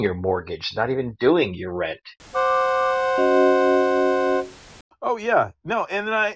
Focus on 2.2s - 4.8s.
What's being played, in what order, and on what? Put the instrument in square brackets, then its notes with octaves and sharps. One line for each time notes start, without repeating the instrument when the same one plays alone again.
[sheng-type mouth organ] C5 F#5 [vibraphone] D6
[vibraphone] C#4 F#4 D#5